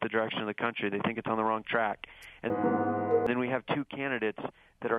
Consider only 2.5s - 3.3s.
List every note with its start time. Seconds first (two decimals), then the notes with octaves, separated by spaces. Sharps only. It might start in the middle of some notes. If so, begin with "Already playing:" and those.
Already playing: G#2 E3 G#3 B3 B4
2.63 G#2 E3 G#3 B3
3.11 A#4